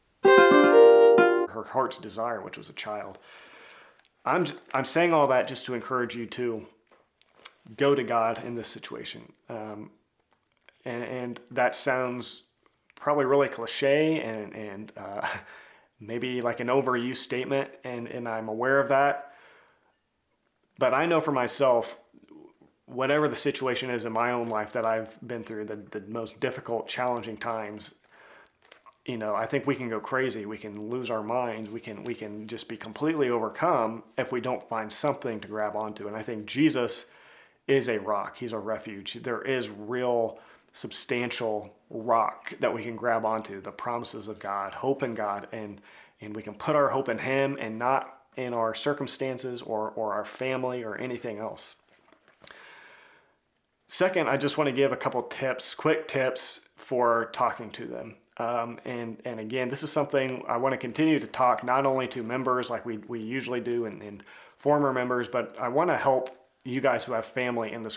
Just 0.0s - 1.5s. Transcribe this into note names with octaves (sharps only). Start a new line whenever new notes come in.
G4 C5
F4
D4
F4
A#4
F4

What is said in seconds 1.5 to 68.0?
her heart's desire, which was a child. I'm I'm saying all that just to encourage you to go to God in this situation. Um, and and that sounds probably really cliche and and uh, maybe like an overused statement, and, and I'm aware of that. But I know for myself, whatever the situation is in my own life that I've been through, the, the most difficult, challenging times, you know, I think we can go crazy. We can lose our minds. We can we can just be completely overcome if we don't find something to grab onto. And I think Jesus is a rock. He's a refuge. There is real substantial rock that we can grab onto, the promises of God, hope in God, and and we can put our hope in Him and not in our circumstances or, or our family or anything else. Second, I just want to give a couple tips, quick tips for talking to them. Um, and, and again, this is something I want to continue to talk not only to members like we, we usually do and, and former members, but I want to help you guys who have family in this